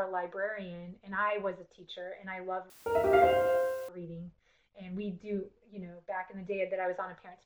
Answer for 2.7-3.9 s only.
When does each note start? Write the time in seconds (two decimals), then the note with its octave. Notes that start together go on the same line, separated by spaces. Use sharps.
2.86 A#4
2.95 E5
3.04 G4
3.13 F5
3.22 C5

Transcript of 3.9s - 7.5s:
reading. And we do, you know, back in the day that I was on a parent to